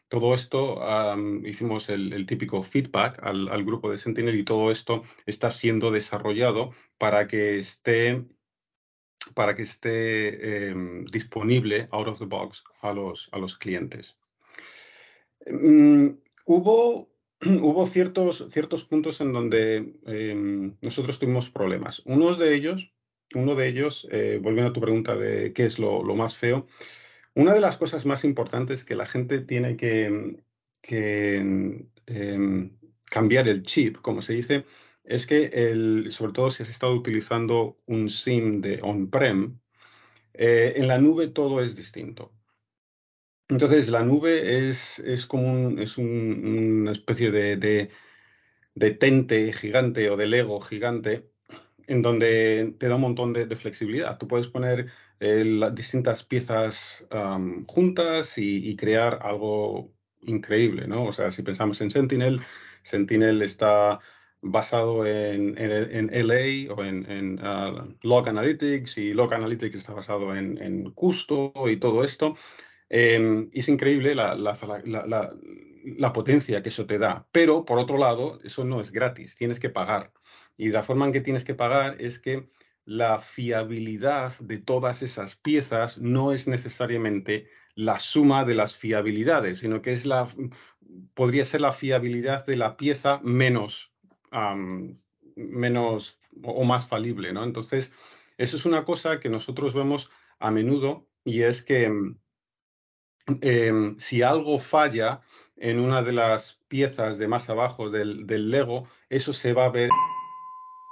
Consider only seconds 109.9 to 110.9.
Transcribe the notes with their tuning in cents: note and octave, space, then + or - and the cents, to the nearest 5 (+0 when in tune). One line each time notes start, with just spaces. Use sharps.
C6 -40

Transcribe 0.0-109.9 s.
Todo esto hicimos el, típico feedback al, grupo de Sentinel y todo esto está siendo desarrollado para que esté para que esté em, disponible out of the box a los, a los clientes. Mm, hubo, hubo ciertos, ciertos puntos en donde em, nosotros tuvimos problemas. Uno de ellos, uno de ellos eh, volviendo a tu pregunta de qué es lo, más feo, una de las cosas más importantes que la gente tiene que, em, cambiar el chip, como se dice, es que, sobre todo si has estado utilizando un SIM de on-prem, eh, en la nube todo es distinto. Entonces, la nube es, es como es una especie de, de, tente gigante o de Lego gigante en donde te da un montón de, flexibilidad. Tú puedes poner eh, las distintas piezas juntas y, crear algo increíble, ¿no? O sea, si pensamos en Sentinel, Sentinel está basado en, LA o en, uh, Log Analytics y Log Analytics está basado en, en Custo y todo esto. Em, es increíble la, la, potencia que eso te da, pero por otro lado, eso no es gratis, tienes que pagar. Y la forma en que tienes que pagar es que la fiabilidad de todas esas piezas no es necesariamente la suma de las fiabilidades, sino que es la, podría ser la fiabilidad de la pieza menos menos o más falible, ¿no? Entonces, eso es una cosa que nosotros vemos a menudo y es que em, si algo falla en una de las piezas de más abajo del, Lego, eso se va a ver